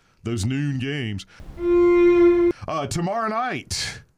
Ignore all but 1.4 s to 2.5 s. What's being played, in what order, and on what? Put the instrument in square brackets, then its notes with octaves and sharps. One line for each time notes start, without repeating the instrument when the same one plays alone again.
[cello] F4